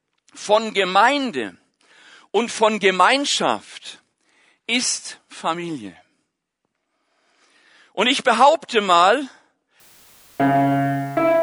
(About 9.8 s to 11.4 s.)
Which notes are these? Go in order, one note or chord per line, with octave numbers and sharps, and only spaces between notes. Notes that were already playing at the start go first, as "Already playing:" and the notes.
C#3
E4